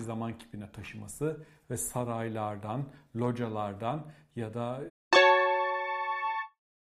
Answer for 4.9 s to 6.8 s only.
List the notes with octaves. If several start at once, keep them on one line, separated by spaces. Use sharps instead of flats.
F#4 C#5 A5 C#6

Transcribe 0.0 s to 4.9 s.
zaman kipine taşıması ve saraylardan, localardan ya da